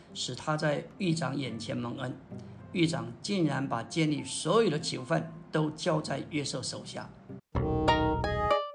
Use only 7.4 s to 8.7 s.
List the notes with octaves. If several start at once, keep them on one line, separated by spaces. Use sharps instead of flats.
D#1 B1 D#3
D#4 A#4 A#5
G#4 D#5 G#5
D5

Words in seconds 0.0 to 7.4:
使他在狱长眼前蒙恩。狱长竟然把监里所有的囚犯都交在约瑟手下。